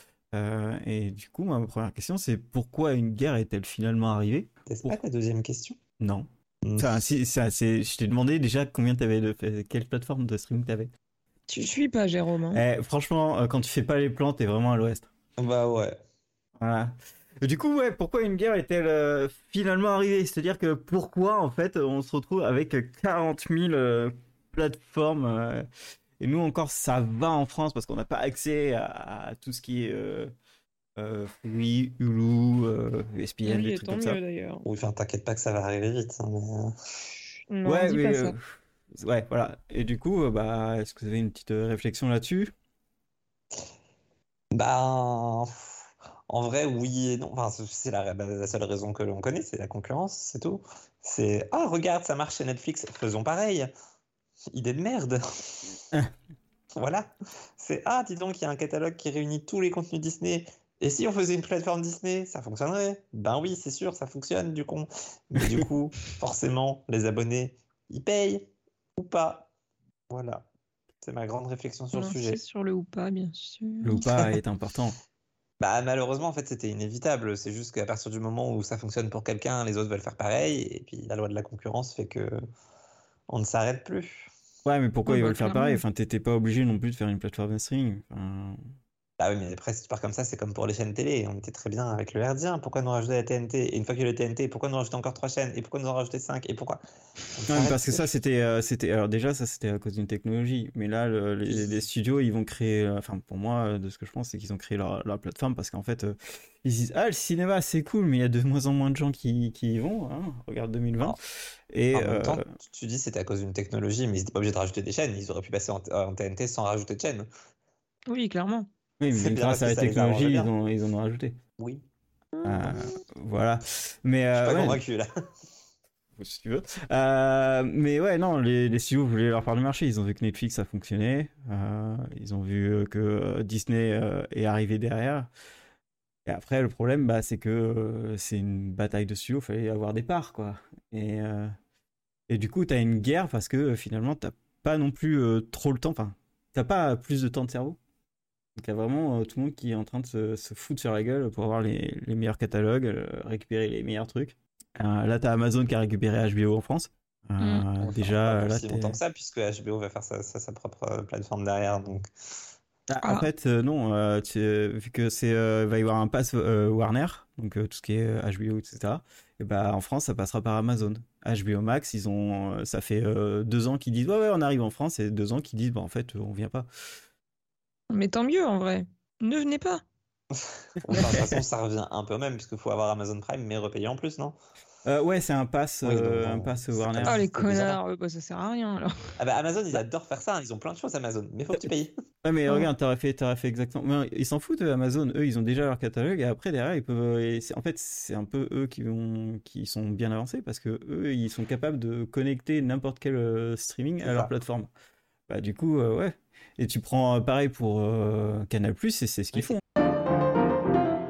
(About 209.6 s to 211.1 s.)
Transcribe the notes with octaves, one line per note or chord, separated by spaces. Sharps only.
E2 D3 F3 D5
D2 D3 F3 C5
C5
E2 D3 F3 A#4
C5
F2 C3 F3 G4
F4
E4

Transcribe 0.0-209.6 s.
Euh, et du coup, moi, ma première question, c'est pourquoi une guerre est-elle finalement arrivée? N'est-ce pas ta deuxième question? Non. Mm. Enfin, si, ça, c'est, je t'ai demandé déjà combien t'avais de, quelle plateforme de streaming t'avais. Tu suis pas, Jérôme. hein. Eh, franchement, euh, quand tu fais pas les plans, t'es vraiment à l'ouest. Bah ouais. Voilà. Du coup, ouais, pourquoi une guerre est-elle euh, finalement arrivée? C'est-à-dire que pourquoi, en fait, on se retrouve avec 40 000 euh, plateformes euh, et nous encore, ça va en France parce qu'on n'a pas accès à, à tout ce qui est euh, oui, Hulu, ESPN, des trucs comme ça. Oui, enfin, t'inquiète pas que ça va arriver vite. Hein, non, ouais, pas ça. ouais, voilà. Et du coup, bah, est-ce que vous avez une petite réflexion là-dessus? Bah, en vrai, oui et non. Enfin, c'est la, la, seule raison que l'on connaît, c'est la concurrence, c'est tout. C'est ah regarde, ça marche chez Netflix, faisons pareil. Idée de merde. voilà. C'est ah dis donc, il y a un catalogue qui réunit tous les contenus Disney. Et si on faisait une plateforme Disney, ça fonctionnerait? Ben oui, c'est sûr, ça fonctionne du coup. Mais du coup, forcément, les abonnés, ils payent ou pas. Voilà. C'est ma grande réflexion sur le sujet. Sur le ou pas, bien sûr. Le ou pas est important. Bah malheureusement en fait c'était inévitable. C'est juste qu'à partir du moment où ça fonctionne pour quelqu'un, les autres veulent faire pareil et puis la loi de la concurrence fait que on ne s'arrête plus. Ouais mais pourquoi ils veulent faire pareil? Enfin t'étais pas obligé non plus de faire une plateforme de streaming. Enfin... Bah oui, mais après, si tu pars comme ça, c'est comme pour les chaînes télé. On était très bien avec le Herdien. Pourquoi nous rajouter la TNT Et une fois qu'il y a le TNT, pourquoi nous rajouter encore trois chaînes? Et pourquoi nous en rajouter cinq? Et pourquoi? Non, parce que ça, c'était, euh, c'était. Alors déjà, ça, c'était à cause d'une technologie. Mais là, les, studios, ils vont créer. Euh, enfin, pour moi, euh, de ce que je pense, c'est qu'ils ont créé leur, leur plateforme parce qu'en fait, ils disent ah le cinéma c'est cool, mais il y a de moins en moins de gens qui, qui y vont. Hein. Regarde 2020. Et en même temps, tu dis c'était à cause d'une technologie, mais ils n'étaient pas obligés de rajouter des chaînes. Ils auraient pu passer en, en TNT sans rajouter de chaînes. Oui, clairement. Oui, mais grâce à la technologie, ils, ont, ils en ont rajouté. Oui. Euh, voilà. Mais, euh, Je suis pas convaincu là. si tu veux. Euh, mais ouais, non, les, les studios voulaient leur part du marché. Ils ont vu que Netflix a fonctionné. Euh, ils ont vu que Disney euh, est arrivé derrière. Et après, le problème, bah, c'est que c'est une bataille de studios. Il fallait avoir des parts, quoi. Et, et du coup, t'as une guerre parce que finalement, t'as pas non plus trop le temps. Enfin, t'as pas plus de temps de cerveau. Donc il y a vraiment euh, tout le monde qui est en train de se, se foutre sur la gueule pour avoir les, les meilleurs catalogues, euh, récupérer les meilleurs trucs. Euh, là, t'as Amazon qui a récupéré HBO en France. Mm. Déjà, là, si longtemps que ça, puisque HBO va faire sa, sa, sa propre plateforme derrière, donc. Ah, en fait, non. Tu, vu que c'est va y avoir un pass Warner, donc tout ce qui est HBO, etc. Et bah en France, ça passera par Amazon. HBO Max, ils ont, ça fait deux ans qu'ils disent ouais ouais, on arrive en France, et deux ans qu'ils disent bah en fait on vient pas. Mais tant mieux en vrai. Ne venez pas. de toute façon, ça revient un peu même, puisqu'il faut avoir Amazon Prime, mais repayer en plus, non? Euh, ouais, c'est un pass, euh, un pass Warner. Ah, les connards, bah, ça sert à rien alors. Ah bah Amazon, ils adorent faire ça, hein. ils ont plein de choses Amazon, mais faut que tu payes. Ouais, mais regarde, t'aurais fait, t'aurais fait exactement. Mais ils s'en foutent, Amazon, eux, ils ont déjà leur catalogue et après, derrière, ils peuvent. Et en fait, c'est un peu eux qui, vont... qui sont bien avancés parce que eux, ils sont capables de connecter n'importe quel euh, streaming à leur plateforme. Bah, du coup, ouais, et tu prends euh, pareil pour euh, Canal Plus et c'est ce qu'ils font.